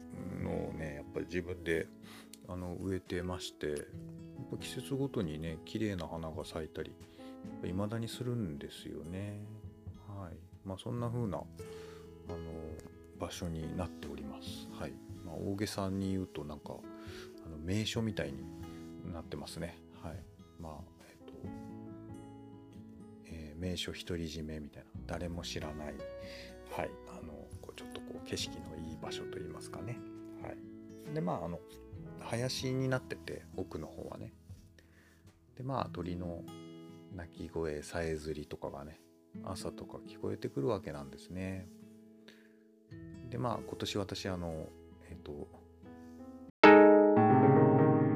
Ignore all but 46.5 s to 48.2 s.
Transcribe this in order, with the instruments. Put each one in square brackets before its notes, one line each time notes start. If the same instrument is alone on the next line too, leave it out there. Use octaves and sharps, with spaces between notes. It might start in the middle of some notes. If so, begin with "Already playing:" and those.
[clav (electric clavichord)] G#3 D#4 A4
[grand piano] A2
C3
C#3
D#3
D#3